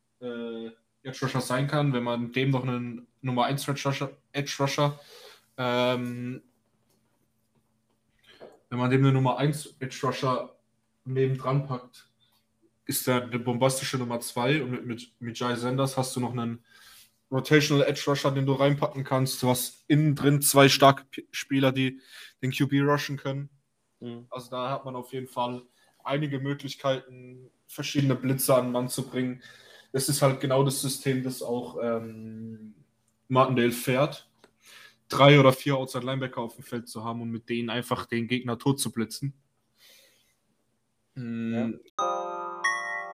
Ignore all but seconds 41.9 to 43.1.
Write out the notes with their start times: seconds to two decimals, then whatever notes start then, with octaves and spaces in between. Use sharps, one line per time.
41.99 F3 G3 D#6
42.64 C#6 A#6 B6